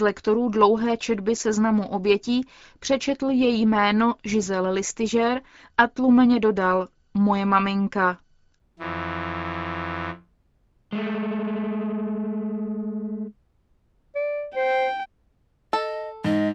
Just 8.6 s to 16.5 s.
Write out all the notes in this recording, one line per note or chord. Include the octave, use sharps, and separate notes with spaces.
F2 E3
G#3 A3
D5
C5 G5
A4 D#5
G#2 D#5